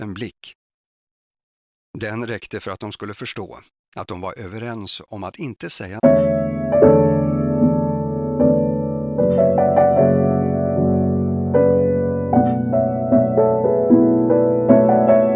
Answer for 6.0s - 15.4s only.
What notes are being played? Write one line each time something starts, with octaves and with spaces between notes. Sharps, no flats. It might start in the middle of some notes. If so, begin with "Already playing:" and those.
E2 D3 A3 C#5 E5
D5
E2 D3 A3 A4 C#5
E2 D3 A3
E2 D3 A3 B4 D5
F#1 F#2 C#3 B4 D5
C#5 E5
D5 F#5
D5 F#5
F#1 F#2 C#3 C#5 E5
F#1 F#2 C#3
F#1 F#2 C#3 B4 D5
B1 B2 A3 D5 F#5
C#5 E5
B1 B2 A3 C#5 E5
A4 C#5
G#4 B4
B1 B2 A3 E4
B4 D5
B1 B2 A3 C#5 E5
D5 F#5
C#5 E5